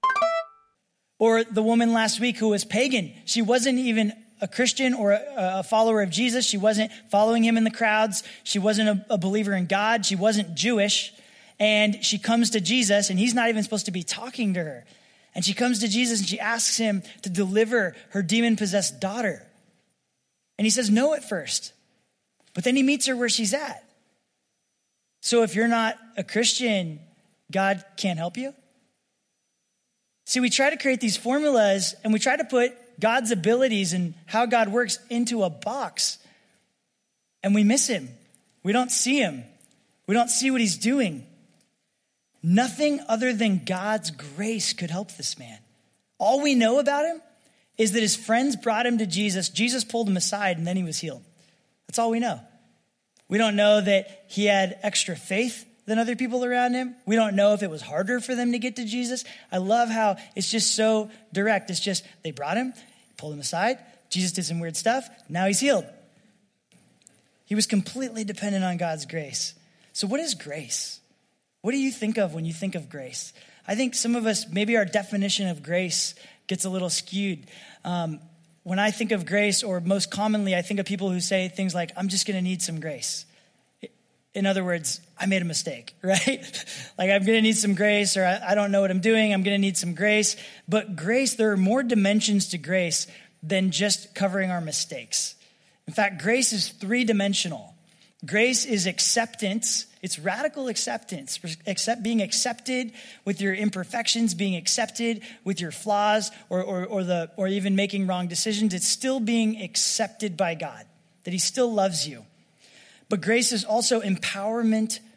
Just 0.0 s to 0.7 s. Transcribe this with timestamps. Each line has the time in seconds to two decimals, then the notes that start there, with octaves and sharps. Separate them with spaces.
0.04 C6
0.10 G6
0.16 D6
0.22 E5